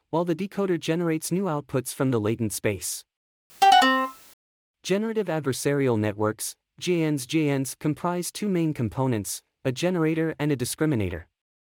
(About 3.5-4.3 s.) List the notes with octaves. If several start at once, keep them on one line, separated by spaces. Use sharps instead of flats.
G4
F#4
C4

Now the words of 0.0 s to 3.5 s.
while the decoder generates new outputs from the latent space.